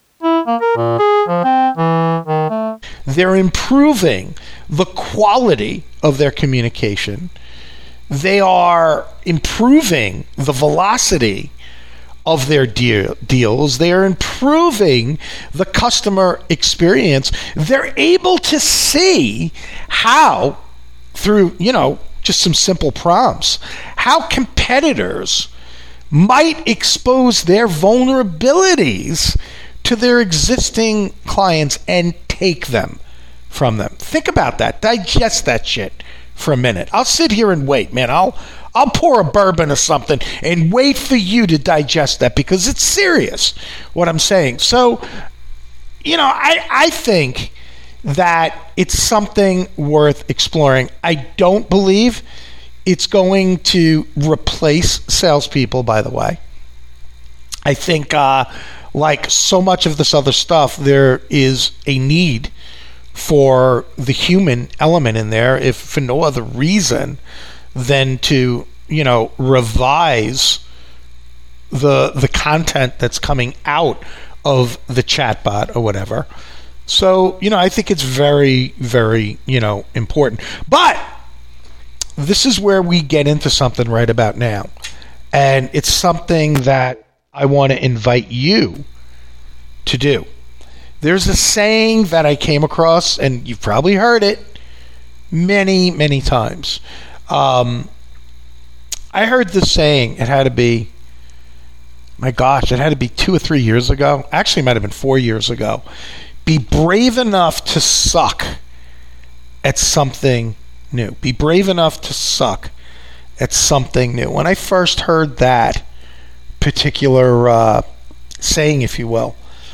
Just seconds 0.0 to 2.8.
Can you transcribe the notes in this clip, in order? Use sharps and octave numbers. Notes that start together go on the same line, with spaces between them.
E4
A#3
A#4
A#2
G#4
F3
C4
E3
D#3
A3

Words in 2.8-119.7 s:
they're improving the quality of their communication, they are improving the velocity of their deal, deals. They are improving the customer experience. They're able to see how, through, you know, just some simple prompts, how competitors might expose their vulnerabilities to their existing clients and take them from them. Think about that. Digest that shit for a minute. I'll sit here and wait, man. I'll I'll pour a bourbon or something and wait for you to digest that because it's serious what I'm saying. So, you know, I, I think that it's something worth exploring. I don't believe it's going to replace salespeople, by the way. I think, uh, like so much of this other stuff, there is a need for the human element in there, if for no other reason than to you know revise the the content that's coming out of the chatbot or whatever. So you know, I think it's very very you know important. But this is where we get into something right about now, and it's something that I want to invite you to do. There's a saying that I came across, and you've probably heard it many, many times. Um, I heard this saying. It had to be, my gosh, it had to be two or three years ago. Actually, it might have been four years ago. Be brave enough to suck at something new. Be brave enough to suck at something new. When I first heard that particular uh, saying, if you will,